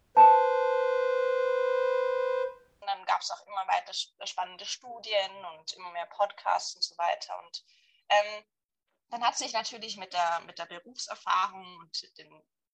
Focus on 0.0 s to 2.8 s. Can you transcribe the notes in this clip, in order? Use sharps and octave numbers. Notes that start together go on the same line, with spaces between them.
B4 C5 A5